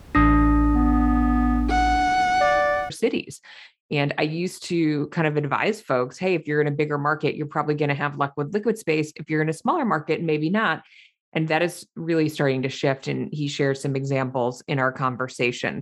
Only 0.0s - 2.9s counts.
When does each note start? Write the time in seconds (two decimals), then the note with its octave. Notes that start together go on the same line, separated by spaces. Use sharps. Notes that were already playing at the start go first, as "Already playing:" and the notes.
0.15 A1 D4 D#6 A#6
0.75 B3
1.70 F#5
2.41 D5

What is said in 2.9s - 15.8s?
cities. And I used to kind of advise folks, hey, if you're in a bigger market, you're probably going to have luck with liquid space. If you're in a smaller market, maybe not. And that is really starting to shift. And he shares some examples in our conversation.